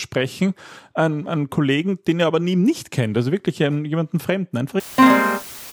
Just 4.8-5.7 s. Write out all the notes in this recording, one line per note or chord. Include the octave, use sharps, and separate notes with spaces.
G3 G#3 A#3 C4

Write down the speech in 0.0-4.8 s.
sprechen, einen, einen Kollegen, den ihr aber nie nicht kennt, also wirklich einen, jemanden Fremden, einfach